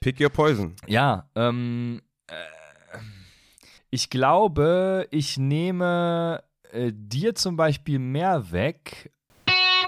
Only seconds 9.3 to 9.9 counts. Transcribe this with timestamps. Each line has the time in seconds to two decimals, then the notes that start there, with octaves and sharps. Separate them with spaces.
9.48 F#4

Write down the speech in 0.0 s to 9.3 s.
Pick your poison. Ja, ähm, äh, ich glaube, ich nehme äh, dir zum Beispiel mehr weg,